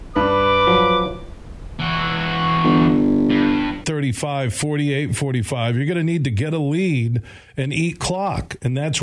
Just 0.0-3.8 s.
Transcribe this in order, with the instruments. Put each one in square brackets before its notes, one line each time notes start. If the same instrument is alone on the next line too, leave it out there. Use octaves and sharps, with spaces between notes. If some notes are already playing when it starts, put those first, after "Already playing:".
[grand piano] G2 [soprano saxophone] B4 [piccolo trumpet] D6
[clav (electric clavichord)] F3 F#3
[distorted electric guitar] E3 F#4
[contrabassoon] G1
[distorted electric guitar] G2